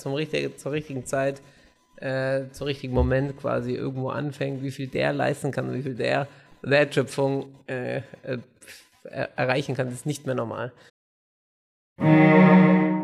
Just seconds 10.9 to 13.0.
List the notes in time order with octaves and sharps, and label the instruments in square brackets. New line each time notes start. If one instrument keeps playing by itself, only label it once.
[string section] D#3 F#3